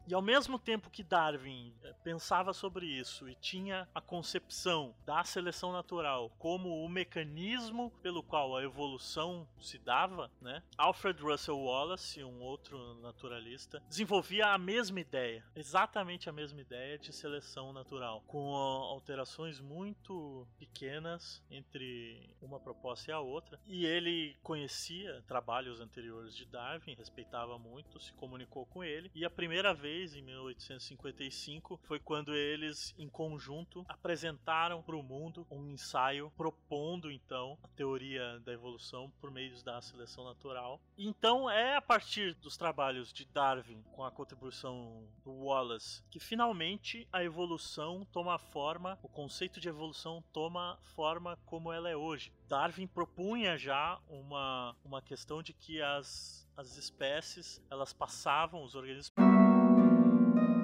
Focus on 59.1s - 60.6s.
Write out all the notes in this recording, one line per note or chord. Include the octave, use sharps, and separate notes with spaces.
G3 A#3 B3 F#4 E5 E6
F3 D4
D#5